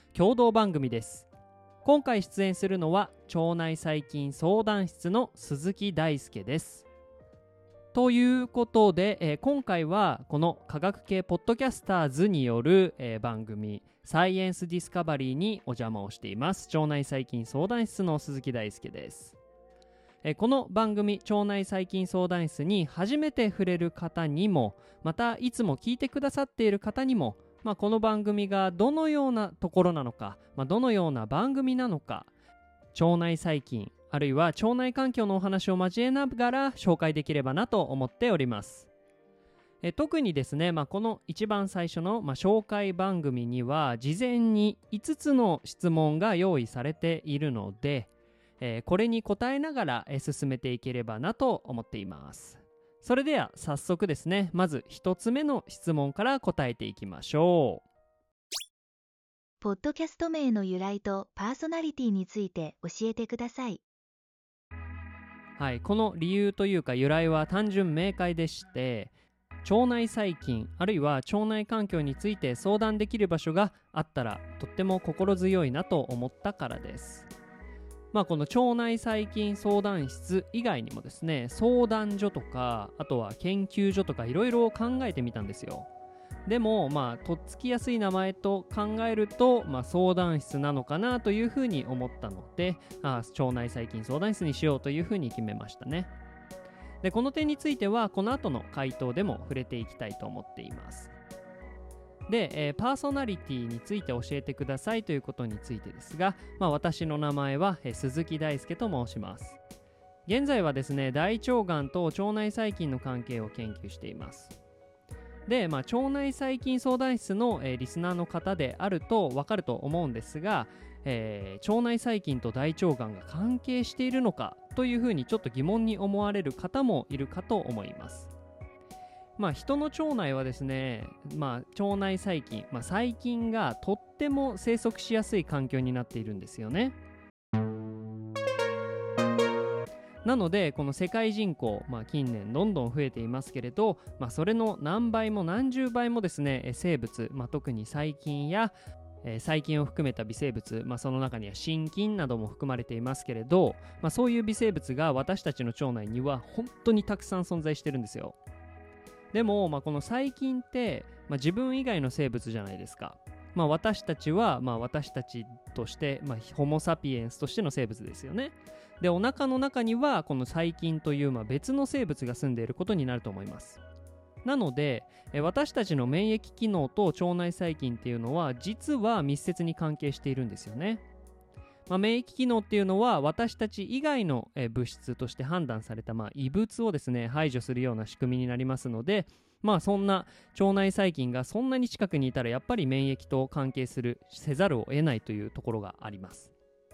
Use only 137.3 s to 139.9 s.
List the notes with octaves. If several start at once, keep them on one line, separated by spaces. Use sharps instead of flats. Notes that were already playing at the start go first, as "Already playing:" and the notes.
A2
C#5
C5
A#4 C#5
A#2 C5 D#5
A#4 C#5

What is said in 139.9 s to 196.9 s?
なのでこの世界人口、まあ、近年どんどん増えていますけれど、まあ、それの何倍も何十倍もですね生物、まあ、特に細菌やえー、細菌を含めた微生物、まあ、その中には真菌なども含まれていますけれど、まあ、そういう微生物が私たちの腸内には本当にたくさん存在してるんですよでも、まあ、この細菌って、まあ、自分以外の生物じゃないですかまあ、私たちは、まあ、私たちとして、まあ、ホモ・サピエンスとしての生物ですよね。で、お腹の中には、この細菌という、まあ、別の生物が住んでいることになると思います。なので、私たちの免疫機能と腸内細菌っていうのは、実は密接に関係しているんですよね。まあ、免疫機能っていうのは私たち以外の物質として判断された、まあ、異物をですね排除するような仕組みになりますのでまあそんな腸内細菌がそんなに近くにいたらやっぱり免疫と関係するせざるを得ないというところがあります。